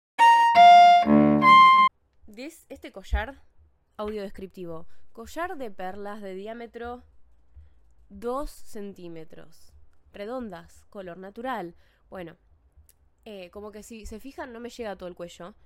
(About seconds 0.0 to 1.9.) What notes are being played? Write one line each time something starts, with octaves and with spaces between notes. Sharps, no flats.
A#5
F5
D2
C6